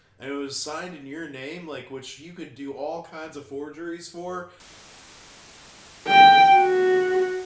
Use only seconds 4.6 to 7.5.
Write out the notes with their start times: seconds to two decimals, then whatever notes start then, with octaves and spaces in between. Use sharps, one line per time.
6.08 G5
6.54 F#4